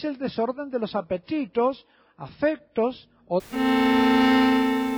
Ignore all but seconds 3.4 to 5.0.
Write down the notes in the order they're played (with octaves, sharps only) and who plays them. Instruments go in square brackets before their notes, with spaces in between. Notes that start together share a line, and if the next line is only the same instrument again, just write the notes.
[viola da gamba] A#3 C4 A4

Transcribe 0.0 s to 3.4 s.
el desorden de los apetitos, afectos o